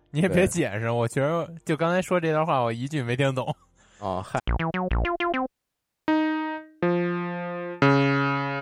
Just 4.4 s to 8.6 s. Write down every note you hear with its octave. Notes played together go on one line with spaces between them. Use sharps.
A#1
E3
F#3
A#1
F4
F4
C4
D#4
F3
C#3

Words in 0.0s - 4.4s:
你也别解释，我觉得就刚才说这段话，我一句没听懂哦， 嗨。